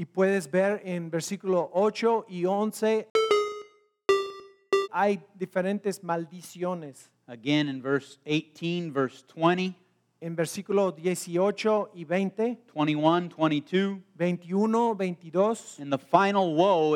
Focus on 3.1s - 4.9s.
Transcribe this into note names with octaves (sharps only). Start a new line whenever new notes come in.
A4
G#4
G4
G4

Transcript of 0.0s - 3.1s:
puedes ver en versículo 8 y 11